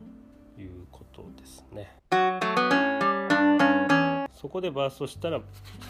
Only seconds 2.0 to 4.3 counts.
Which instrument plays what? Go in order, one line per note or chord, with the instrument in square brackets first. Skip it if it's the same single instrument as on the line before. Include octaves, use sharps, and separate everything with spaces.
[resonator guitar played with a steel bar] F#3 F#4
F#3 A3
B3
A2 C#4
G3
G2 D4
G2 C#4
E2 C#4